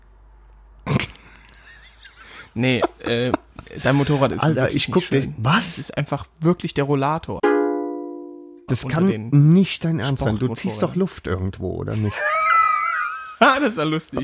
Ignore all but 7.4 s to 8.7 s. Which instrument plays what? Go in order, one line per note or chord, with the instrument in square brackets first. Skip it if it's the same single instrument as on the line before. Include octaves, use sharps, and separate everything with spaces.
[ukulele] D4 F4 G#4 B4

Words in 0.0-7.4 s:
Nee, äh, dein Motorrad ist Alter, ich guck nicht. Was? Das ist einfach wirklich der Rollator.